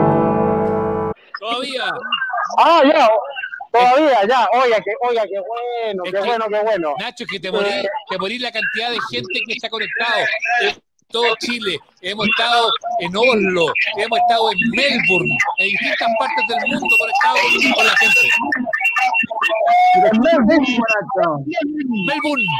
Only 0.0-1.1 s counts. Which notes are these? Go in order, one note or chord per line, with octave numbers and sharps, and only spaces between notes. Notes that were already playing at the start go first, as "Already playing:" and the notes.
Already playing: G1 G2 E3 A3 A4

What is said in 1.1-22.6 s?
Todavía. Ah, ya, todavía, ya. Oiga, que, oiga, qué bueno, qué que- bueno, qué bueno. Nacho, que te morí, te morí la cantidad de gente que ha conectado. En todo Chile. Hemos estado en Oslo, hemos estado en Melbourne, en distintas partes del mundo conectados con, con la gente. Melbourne.